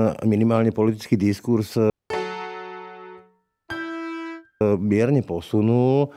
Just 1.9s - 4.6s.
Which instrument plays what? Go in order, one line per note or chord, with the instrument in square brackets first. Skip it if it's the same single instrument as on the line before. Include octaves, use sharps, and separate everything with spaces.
[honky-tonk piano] F#3 A4
[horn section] E4 [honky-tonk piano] G6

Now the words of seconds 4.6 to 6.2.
mierne posunul.